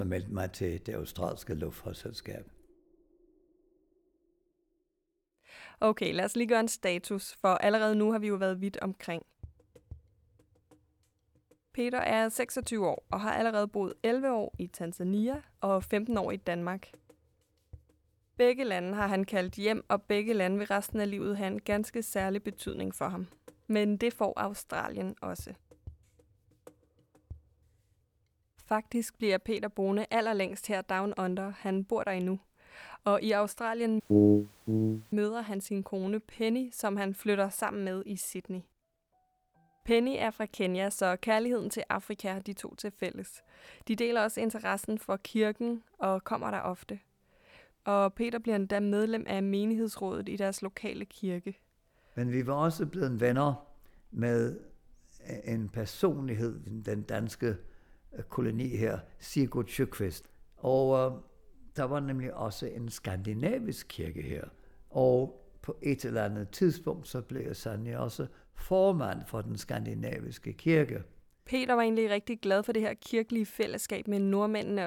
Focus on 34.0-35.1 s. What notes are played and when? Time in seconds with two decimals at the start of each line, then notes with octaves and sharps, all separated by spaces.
34.10 G#2
34.67 A2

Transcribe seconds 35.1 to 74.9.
møder han sin kone Penny, som han flytter sammen med i Sydney. Penny er fra Kenya, så kærligheden til Afrika har de to til fælles. De deler også interessen for kirken og kommer der ofte. Og Peter bliver endda medlem af menighedsrådet i deres lokale kirke. Men vi var også blevet venner med en personlighed, den danske koloni her, Sigurd Sjøkvist. Og øh, der var nemlig også en skandinavisk kirke her. Og på et eller andet tidspunkt, så blev Sanja også formand for den skandinaviske kirke. Peter var egentlig rigtig glad for det her kirkelige fællesskab med nordmændene